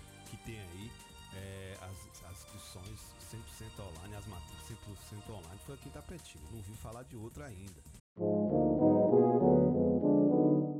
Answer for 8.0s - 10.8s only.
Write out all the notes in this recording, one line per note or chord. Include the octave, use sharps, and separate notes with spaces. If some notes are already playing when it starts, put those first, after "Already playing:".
G#2 F3 G#3
D2 D3 F3 A#3 D#4
G#2 F#3 B3 D#4
B2 A#3 F4 G#4
D2 D3 F#3 B3
F2 F3 G#3 B3
D3 F3 G#3 D4
D3 F#3 B3 D#4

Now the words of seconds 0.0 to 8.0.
que tem aí é, as, as inscrições 100% online, as matrículas 100% online, foi aqui em Tapetinho. Não vi falar de outra ainda.